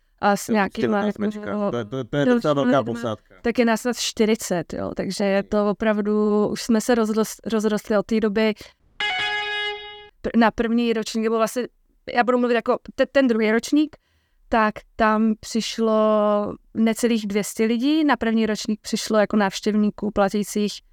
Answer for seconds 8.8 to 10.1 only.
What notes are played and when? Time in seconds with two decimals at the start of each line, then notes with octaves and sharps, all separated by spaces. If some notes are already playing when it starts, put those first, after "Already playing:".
9.01 G#4
9.10 F#5
9.19 G#4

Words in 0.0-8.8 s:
a s nějakým... To, to, to, to je docela velká posádka. Tak je nás snad 40, jo, takže je to opravdu, už jsme se rozrostli, rozrostli od té doby